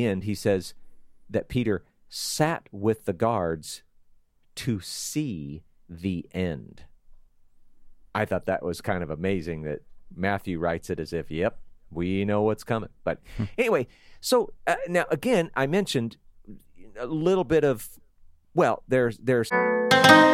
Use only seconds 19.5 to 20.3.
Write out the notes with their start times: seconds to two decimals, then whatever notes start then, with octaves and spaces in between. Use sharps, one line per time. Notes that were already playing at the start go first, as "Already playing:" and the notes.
Already playing: F#3 A3 B3
19.91 C4
20.04 C4 D#4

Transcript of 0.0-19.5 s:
end. He says that Peter sat with the guards to see the end. I thought that was kind of amazing that Matthew writes it as if, yep, we know what's coming. But anyway, so uh, now again, I mentioned a little bit of well, there's there's